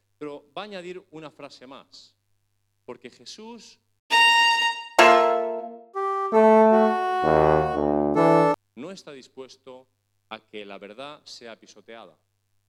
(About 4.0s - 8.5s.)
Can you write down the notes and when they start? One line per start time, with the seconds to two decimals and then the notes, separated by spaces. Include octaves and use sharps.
4.11 A#5
4.99 A#3 F4 A4 E5
5.95 G4
6.33 A3 A4
6.72 F#4
7.23 D#2
7.74 D2
8.15 E3 D4 A4